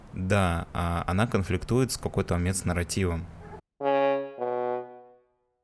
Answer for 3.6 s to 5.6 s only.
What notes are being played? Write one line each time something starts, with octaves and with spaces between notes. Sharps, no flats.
C#3
B2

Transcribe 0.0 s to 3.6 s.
Да, а она конфликтует с какой-то момент с нарративом.